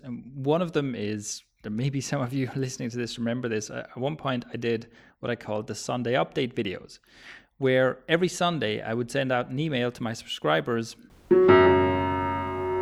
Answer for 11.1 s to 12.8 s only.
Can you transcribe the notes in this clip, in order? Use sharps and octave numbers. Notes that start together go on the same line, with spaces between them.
F#3
F#2
F#2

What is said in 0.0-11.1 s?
And one of them is maybe some of you listening to this remember this. At one point, I did what I called the Sunday update videos, where every Sunday I would send out an email to my subscribers